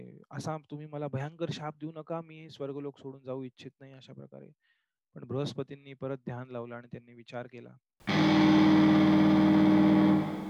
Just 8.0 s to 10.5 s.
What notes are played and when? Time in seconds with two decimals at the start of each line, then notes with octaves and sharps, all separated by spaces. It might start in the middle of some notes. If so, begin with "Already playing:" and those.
8.09 G2 D#3